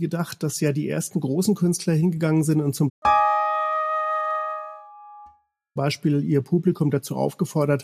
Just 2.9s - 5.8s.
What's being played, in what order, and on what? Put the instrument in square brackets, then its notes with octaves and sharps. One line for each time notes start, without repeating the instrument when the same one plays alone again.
[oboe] D#5 [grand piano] G#5 D6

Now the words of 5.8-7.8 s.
Beispiel ihr Publikum dazu aufgefordert